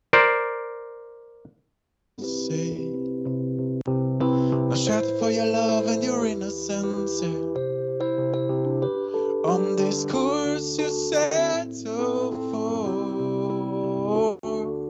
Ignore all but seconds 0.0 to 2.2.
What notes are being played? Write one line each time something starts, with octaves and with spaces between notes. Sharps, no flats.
A#4 C5 D5